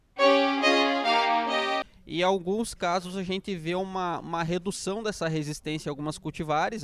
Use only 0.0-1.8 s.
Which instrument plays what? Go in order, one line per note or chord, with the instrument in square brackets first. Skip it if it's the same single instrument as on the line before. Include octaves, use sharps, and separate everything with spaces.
[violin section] C#4 G4 C#5
C#4 F4 G#4 D#5
A#3 D#4 G4 F5
C#4 G4 D#5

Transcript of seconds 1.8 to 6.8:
E em alguns casos a gente vê uma, uma redução dessa resistência em algumas cultivares,